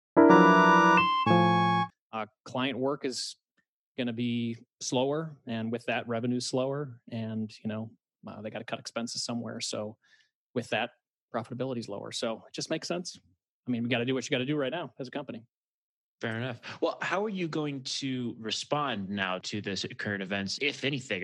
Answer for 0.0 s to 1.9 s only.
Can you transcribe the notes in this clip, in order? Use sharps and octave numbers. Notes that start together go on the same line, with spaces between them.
D4 E4 A#4
F3 F#3 B4 A#5 D6
C6 E7
A2 F3 G#5 C#6